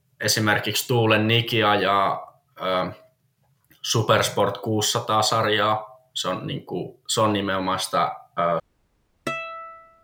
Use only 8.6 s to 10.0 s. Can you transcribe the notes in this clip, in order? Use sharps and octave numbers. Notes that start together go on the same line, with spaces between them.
E5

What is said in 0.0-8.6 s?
esimerkiksi Tuulen Nikia ja ö, Supersport 600-sarjaa, se on, niin kuin, se on nimenomaan sitä ö,